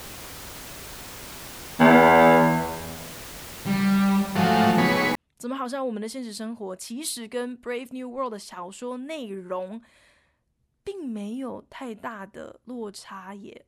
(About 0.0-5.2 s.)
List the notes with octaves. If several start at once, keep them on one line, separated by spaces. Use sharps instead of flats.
E2
G3
G#2 F3 F#3 A3 G#5
B3 D#4 G#4 B4 C#5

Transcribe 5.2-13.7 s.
怎么好像我们的现实生活其实跟《Brave New World》的小说内容 并没有太大的落差耶？